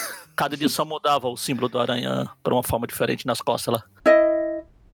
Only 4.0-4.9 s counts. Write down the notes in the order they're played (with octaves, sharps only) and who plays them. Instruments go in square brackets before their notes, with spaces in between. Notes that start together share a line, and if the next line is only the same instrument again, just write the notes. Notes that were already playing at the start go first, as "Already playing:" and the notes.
[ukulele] E4 D#5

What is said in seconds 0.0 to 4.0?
cada edição mudava o símbolo do aranha para uma forma diferente nas costas lá.